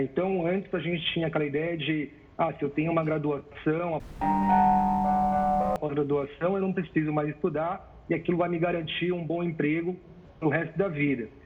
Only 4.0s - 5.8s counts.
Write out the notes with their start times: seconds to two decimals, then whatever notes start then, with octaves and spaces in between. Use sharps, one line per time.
4.21 D#3 G3 D4 G5 A#5
4.43 A#5
4.49 F#5 A5
5.04 D5 F#5
5.32 D5 F#5
5.60 C5 D#5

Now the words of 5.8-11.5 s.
pós-graduação, eu não preciso mais estudar e aquilo vai me garantir um bom emprego no resto da vida.